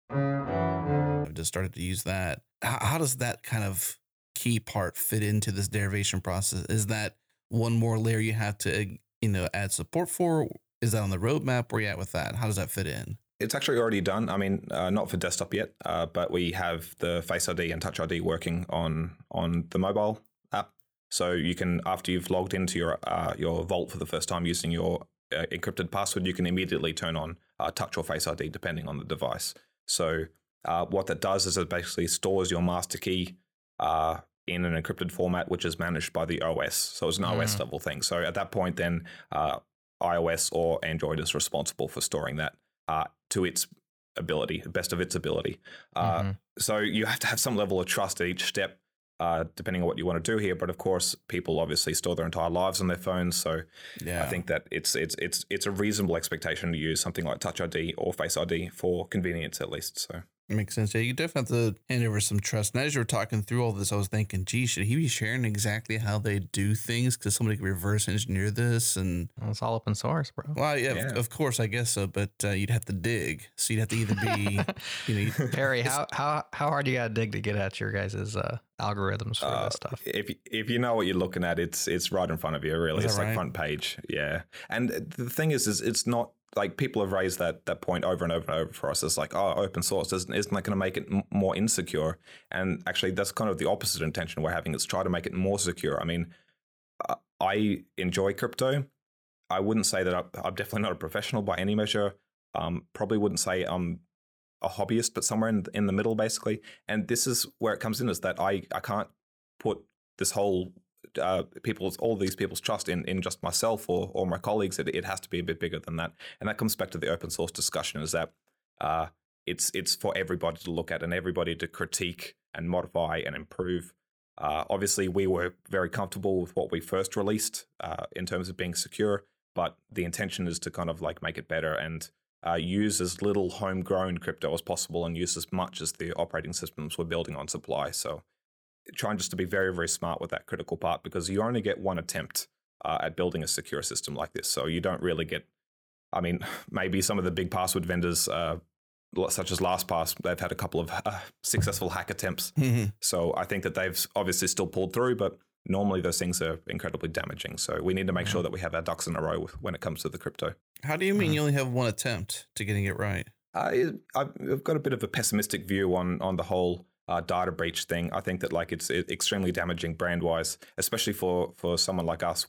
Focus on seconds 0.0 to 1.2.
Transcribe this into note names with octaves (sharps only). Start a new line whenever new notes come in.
C#3
F#2 E3
F2 D3